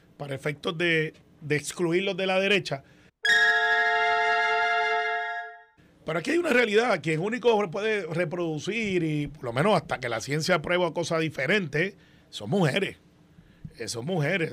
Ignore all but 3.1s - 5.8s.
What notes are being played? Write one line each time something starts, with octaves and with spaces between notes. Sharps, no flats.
A4 F5 G#6 A#6